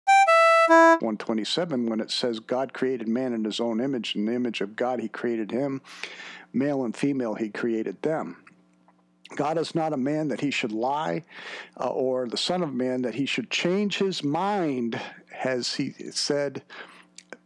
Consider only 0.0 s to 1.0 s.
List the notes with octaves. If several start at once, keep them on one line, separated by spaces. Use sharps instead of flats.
G5
E5
E4